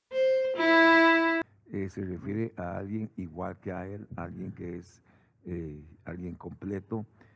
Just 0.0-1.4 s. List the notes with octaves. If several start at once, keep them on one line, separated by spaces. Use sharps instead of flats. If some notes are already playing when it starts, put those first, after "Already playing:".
C5
E4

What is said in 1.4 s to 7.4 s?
eh, se refiere a alguien igual que a él, alguien que es eh, alguien completo,